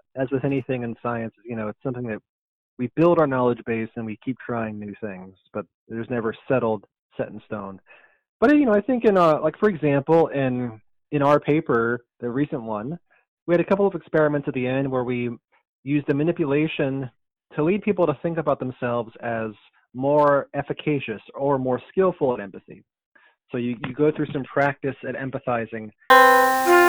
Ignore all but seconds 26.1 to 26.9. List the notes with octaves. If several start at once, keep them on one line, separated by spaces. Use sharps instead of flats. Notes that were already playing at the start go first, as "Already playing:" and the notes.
Already playing: C4 B4
F4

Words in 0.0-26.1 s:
as with anything in science, you know, it's something that we build our knowledge base and we keep trying new things, but there's never settled, set in stone. But you know, I think in uh, like for example, in in our paper, the recent one, we had a couple of experiments at the end where we used a manipulation to lead people to think about themselves as more efficacious or more skillful at empathy. So you, you go through some practice at empathizing